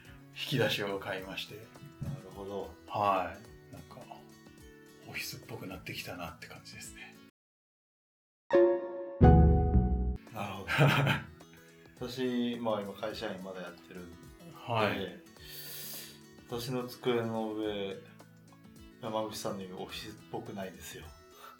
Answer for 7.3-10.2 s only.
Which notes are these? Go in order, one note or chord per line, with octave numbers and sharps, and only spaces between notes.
F4 C#5 A5 A#5
G1 D2 B2 E3 G#4 F#5
B1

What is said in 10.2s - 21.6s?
なるほど。私まあ今会社員まだやってるんで、はい。私の机の上山口さんの言うオフィスっぽくないですよ。